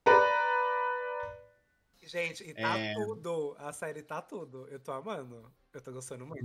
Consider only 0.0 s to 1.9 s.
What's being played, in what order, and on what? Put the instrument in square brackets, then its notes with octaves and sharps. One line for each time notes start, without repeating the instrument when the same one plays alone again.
[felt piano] B4 D5 A#5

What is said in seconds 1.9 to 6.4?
Gente, e tá É. tudo. A série tá tudo. Eu tô amando. Eu tô gostando muito.